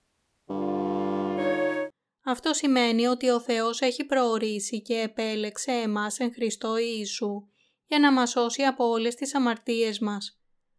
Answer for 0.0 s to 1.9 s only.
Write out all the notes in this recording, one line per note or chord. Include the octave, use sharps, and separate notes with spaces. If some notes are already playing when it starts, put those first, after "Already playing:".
G2 D3 F4
D#4 C#5